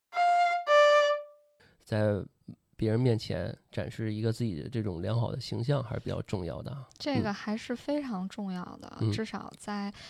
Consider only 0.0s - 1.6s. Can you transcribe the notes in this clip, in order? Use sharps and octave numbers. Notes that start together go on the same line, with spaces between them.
F5
D5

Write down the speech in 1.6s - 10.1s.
在别人面前展示一个自己的这种良好的形象，还是比较重要的。这个还是非常重要的，至少在